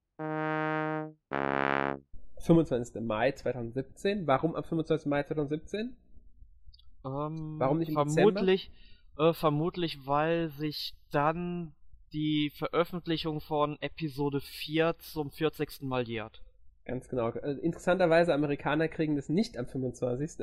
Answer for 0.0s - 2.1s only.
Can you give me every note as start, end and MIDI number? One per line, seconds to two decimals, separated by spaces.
0.20 1.07 51
1.32 1.92 37